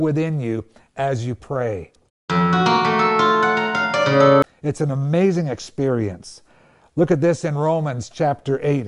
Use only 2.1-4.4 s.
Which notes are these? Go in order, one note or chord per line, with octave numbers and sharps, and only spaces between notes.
F2
F#4
A#3
A3
A4
F4
F#5
A#5
F5
D5
C#3
A4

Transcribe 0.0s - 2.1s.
within you as you pray.